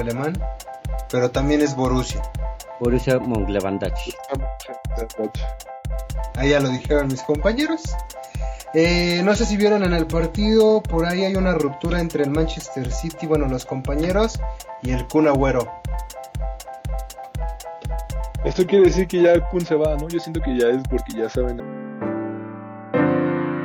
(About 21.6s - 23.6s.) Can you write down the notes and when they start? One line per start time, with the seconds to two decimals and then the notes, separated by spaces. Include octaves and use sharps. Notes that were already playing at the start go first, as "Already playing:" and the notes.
Already playing: D3 A3 C4 G4
22.01 A2 G3 D4 A4
22.94 G2 D3 F3 C4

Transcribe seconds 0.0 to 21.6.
alemán. Pero también es Borussia. Borussia Mönchengladbach. Ahí ya lo dijeron mis compañeros. Eh, no sé si vieron en el partido, por ahí hay una ruptura entre el Manchester City, bueno, los compañeros, y el Kun Agüero. Esto quiere decir que ya Kun se va, ¿no? Yo siento que ya es porque ya saben